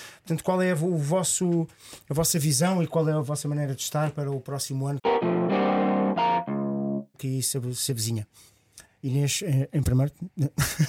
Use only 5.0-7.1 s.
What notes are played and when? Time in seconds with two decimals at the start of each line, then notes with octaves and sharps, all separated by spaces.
5.05 B3 G4 A#4
5.22 B2 F3 A3
5.49 G3 A#3 C4 D4 F#4 G4
6.16 F2 F5 A#5
6.47 C#2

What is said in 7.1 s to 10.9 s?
que se, se avizinha? Inês, em, em primeiro.